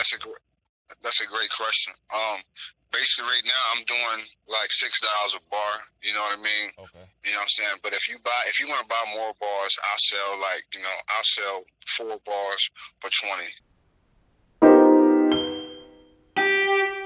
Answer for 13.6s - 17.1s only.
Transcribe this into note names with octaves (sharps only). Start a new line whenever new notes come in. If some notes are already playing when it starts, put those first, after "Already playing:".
B3 D#4 F4 G4 A#4 C5
G7
G4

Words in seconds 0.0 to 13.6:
That's a great that's a great question. Um, basically right now I'm doing like six dollars a bar. You know what I mean? Okay. You know what I'm saying? But if you buy, if you want to buy more bars, I'll sell like you know I'll sell four bars for twenty.